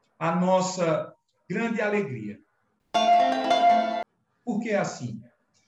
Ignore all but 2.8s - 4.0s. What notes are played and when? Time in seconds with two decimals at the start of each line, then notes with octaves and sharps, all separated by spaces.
2.94 A3 F5
3.13 E5
3.20 C4
3.32 G5
3.44 E4
3.51 F5
3.70 A3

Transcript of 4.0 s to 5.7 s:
Porque é assim,